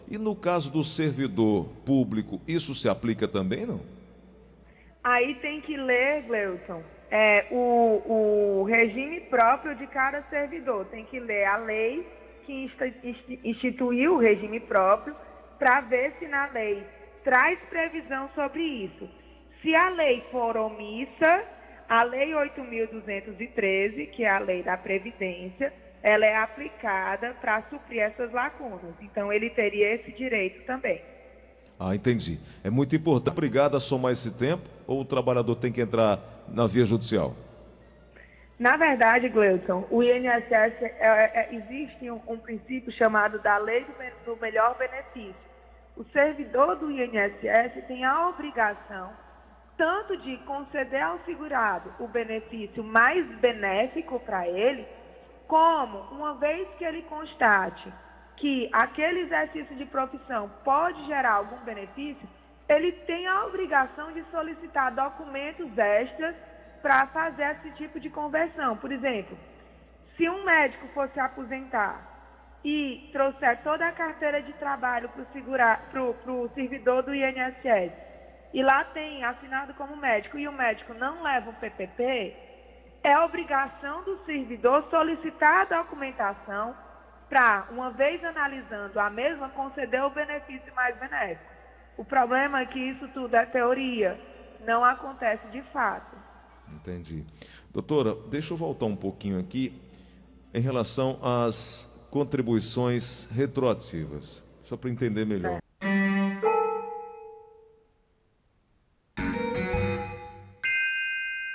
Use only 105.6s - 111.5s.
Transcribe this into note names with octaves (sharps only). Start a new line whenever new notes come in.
G3
A4 A#4 G#5 A5
F#2 G#3 A#3 C#4
A#4 B4
F2 F#3 B4
G2 G3 F4 G#5
G6 C7 D#7 F7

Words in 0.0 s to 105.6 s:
E no caso do servidor público, isso se aplica também, não? Aí tem que ler, Gleuton, é, o, o regime próprio de cada servidor. Tem que ler a lei que instituiu o regime próprio para ver se na lei traz previsão sobre isso. Se a lei for omissa, a lei 8.213, que é a lei da Previdência, ela é aplicada para suprir essas lacunas. Então, ele teria esse direito também. Ah, entendi. É muito importante. Obrigado a somar esse tempo ou o trabalhador tem que entrar na via judicial? Na verdade, Gleudson, o INSS é, é, existe um, um, princípio chamado da lei do, do melhor benefício. O servidor do INSS tem a obrigação tanto de conceder ao segurado o benefício mais benéfico para ele, como, uma vez que ele constate que aquele exercício de profissão pode gerar algum benefício, ele tem a obrigação de solicitar documentos extras para fazer esse tipo de conversão. Por exemplo, se um médico fosse aposentar e trouxer toda a carteira de trabalho para o servidor do INSS, e lá tem assinado como médico, e o médico não leva o PPP, é obrigação do servidor solicitar a documentação para, uma vez analisando a mesma, conceder o benefício mais benéfico. O problema é que isso tudo é teoria, não acontece de fato. Entendi. Doutora, deixa eu voltar um pouquinho aqui em relação às contribuições retroativas, só para entender melhor.